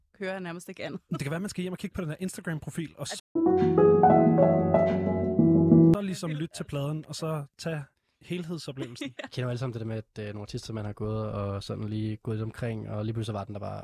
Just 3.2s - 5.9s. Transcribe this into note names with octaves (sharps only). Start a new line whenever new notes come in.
E4
F#2 F#4
E3
F#2 G#4
F#2
F#5
E3 E5
E3
C#5
F#2 E5
F#2
F#2 E5
F#2
F#2
F#2
E3
F#2
E3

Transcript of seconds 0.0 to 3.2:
hører jeg nærmest ikke andet. Det kan være, man skal hjem og kigge på den her Instagram-profil, og så det